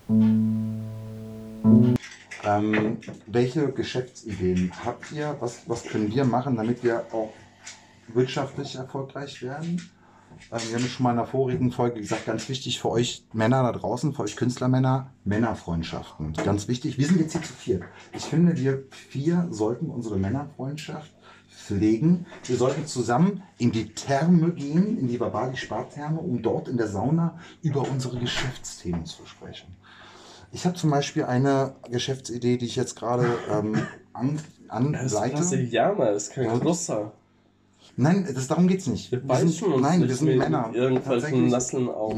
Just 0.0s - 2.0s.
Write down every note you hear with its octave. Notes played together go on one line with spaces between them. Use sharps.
A2
A2
B2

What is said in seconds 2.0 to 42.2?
Ähm, welche Geschäftsideen habt ihr? Was, was können wir machen, damit wir auch wirtschaftlich erfolgreich werden? Ähm, wir haben schon mal in der vorigen Folge gesagt, ganz wichtig für euch Männer da draußen, für euch Künstlermänner, Männerfreundschaften. Ganz wichtig. Wir sind jetzt hier zu viert. Ich finde, wir vier sollten unsere Männerfreundschaft pflegen. Wir sollten zusammen in die Therme gehen, in die Babali Spartherme, um dort in der Sauna über unsere Geschäftsthemen zu sprechen. Ich habe zum Beispiel eine Geschäftsidee, die ich jetzt gerade ähm, an, Er ist anleite. Brasilianer, er ist kein Ja. Nein, das, darum geht's nicht. Wir beißen uns nein, nicht wir sind Männer. irgendwelchen Nasseln aus.